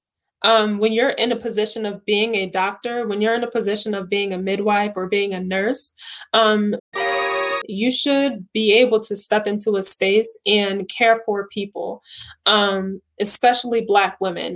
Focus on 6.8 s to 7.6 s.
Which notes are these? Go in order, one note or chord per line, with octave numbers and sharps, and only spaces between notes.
F4 G4 A#4 C#5 B5 D6 D#6 A#6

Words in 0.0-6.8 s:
um, when you're in a position of being a doctor, when you're in a position of being a midwife or being a nurse, um,